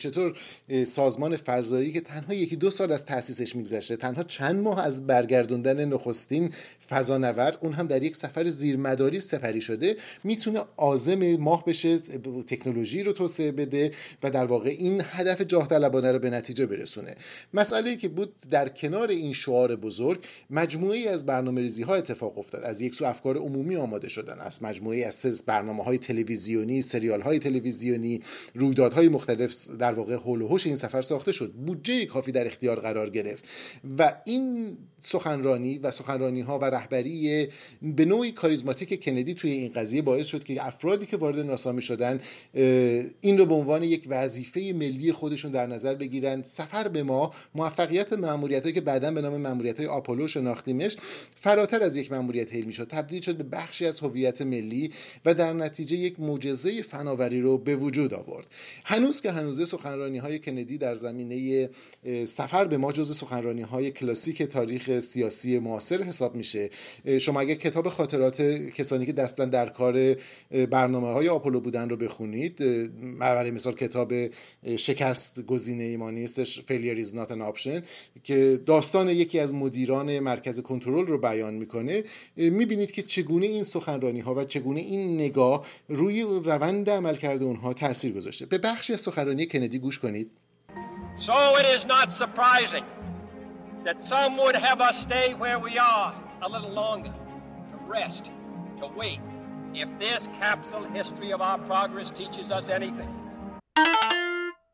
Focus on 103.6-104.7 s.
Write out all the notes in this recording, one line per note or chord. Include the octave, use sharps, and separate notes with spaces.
D#4
E4
A4
A3
F4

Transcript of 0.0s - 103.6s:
چطور سازمان فضایی که تنها یکی دو سال از تاسیسش میگذشته تنها چند ماه از برگردوندن نخستین فضانورد اون هم در یک سفر زیرمداری سفری شده می‌تونه عازم ماه بشه تکنولوژی رو توسعه بده و در واقع این هدف جاه طلبانه رو به نتیجه برسونه. مسئله که بود در کنار این شعار بزرگ مجموعی از برنامه ریزی ها اتفاق افتاد. از یک سو افکار عمومی آماده شدن از مجموعی از برنامه های تلویزیونی سریال های تلویزیونی رویدادهای مختلف در واقع حول و این سفر ساخته شد. بودجه کافی در اختیار قرار گرفت و این سخنرانی و سخنرانی ها و رهبری به نوعی کاریزماتیک کندی توی این قضیه باعث شد که افرادی که وارد ناسا می شدن این رو به عنوان یک وظیفه ملی خودشون در نظر بگیرن. سفر به ما موفقیت ماموریت که بعدا به نام ماموریت های آپولو شناختیمش فراتر از یک ماموریت علمی شد تبدیل شد به بخشی از هویت ملی و در نتیجه یک معجزه فناوری رو به وجود آورد. هنوز که هنوزه سخنرانی های کندی در زمینه سفر به ما جز سخنرانی های کلاسیک تاریخ سیاسی معاصر حساب میشه. شما اگر کتاب خاطرات کسانی که دستن در کار برنامه های آپولو بودن رو بخونید برای مثال کتاب شکست گزینه ایمانی استش failure is not an option که داستان یکی از مدیران مرکز کنترل رو بیان می‌کنه می‌بینید که چگونه این سخنرانی ها و چگونه این نگاه روی روند عمل کرده اونها تاثیر تاثیر گذاشته به بخشی از سخنرانی کندی گوش کنید So it is not surprising that some would have us stay where we are a little longer to rest to wait if this capsule history of our progress teaches us anything